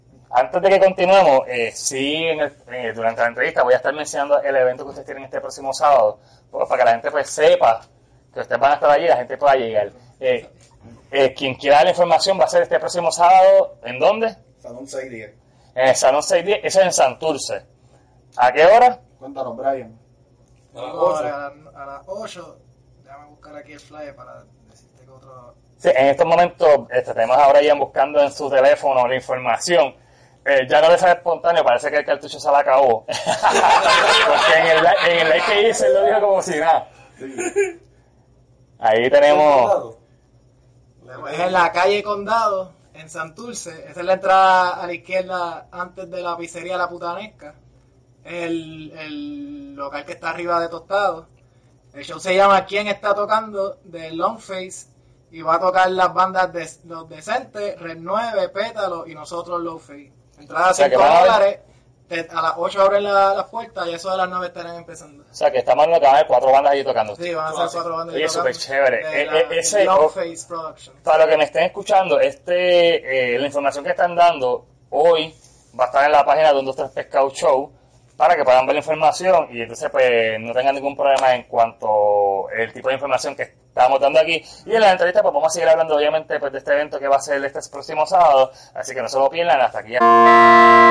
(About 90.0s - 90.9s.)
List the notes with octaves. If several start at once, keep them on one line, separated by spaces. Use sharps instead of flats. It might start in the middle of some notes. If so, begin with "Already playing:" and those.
Already playing: A#3 F4
E5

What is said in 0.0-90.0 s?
antes de que continuemos, eh, sí, en el- eh, durante la entrevista voy a estar mencionando el evento que ustedes tienen este próximo sábado, pues, para que la gente pues sepa que ustedes van a estar allí y la gente pueda llegar. Eh, eh, quien quiera la información va a ser este próximo sábado, ¿en dónde? Salón 610. En el Salón 610, eso es en Santurce. ¿A qué hora? Cuéntanos, Brian. A las Digo, ocho. a, las- a las 8, déjame buscar aquí el flyer para decirte que otro. Sí, en estos momentos este, tenemos ahora ya buscando en su teléfono la información. Eh, ya no le sale espontáneo, parece que el cartucho se la acabó. Porque en el, en el live que hice él lo dijo como si nada. Ahí tenemos. Es en la calle Condado, en Santurce. Esa es la entrada a la izquierda antes de la pizzería La Putanesca. Es el, el local que está arriba de Tostado. El show se llama ¿Quién está tocando? de Longface. Y va a tocar las bandas de Los Decentes, Red 9, Pétalo y nosotros Lowface. Entrada 5 a ver- dólares. Te- A las 8 abren la- las puertas y eso de las 9 estarán empezando. O sea, que estamos hablando que van a haber cuatro bandas allí tocando. Sí, van a ser cuatro bandas. Oye, tocando súper chévere. Eh, la- eh, ese- Longface Production. Para los que me estén escuchando, este, eh, la información que están dando hoy va a estar en la página de un 2 3 Pescado Show para que puedan ver la información y entonces pues no tengan ningún problema en cuanto el tipo de información que estamos dando aquí. Y en la entrevista pues vamos a seguir hablando obviamente pues de este evento que va a ser este próximo sábado, así que no se lo pierdan, hasta aquí ya